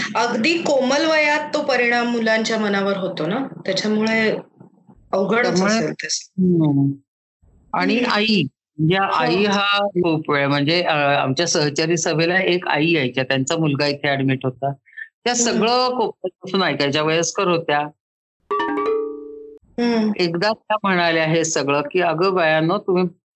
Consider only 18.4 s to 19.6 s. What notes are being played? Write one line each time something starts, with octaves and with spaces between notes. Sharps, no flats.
G#4
E4
D4
G#4
A4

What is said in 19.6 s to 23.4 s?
एकदा त्या म्हणाल्या हे सगळं की अगं बायानो तुम्ही